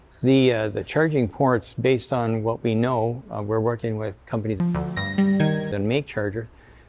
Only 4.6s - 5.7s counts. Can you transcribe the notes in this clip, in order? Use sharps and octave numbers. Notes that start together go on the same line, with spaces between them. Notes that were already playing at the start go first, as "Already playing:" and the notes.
Already playing: F3
D2
G2 A#6
G3
D#3 G#6